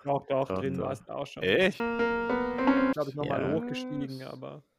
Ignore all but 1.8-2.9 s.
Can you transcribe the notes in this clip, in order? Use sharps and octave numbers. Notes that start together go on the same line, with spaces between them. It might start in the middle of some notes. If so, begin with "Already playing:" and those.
Already playing: A#3
A#3
B3
C4
C#4
C4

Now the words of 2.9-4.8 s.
glaube ich, nochmal Ja. hochgestiegen, aber.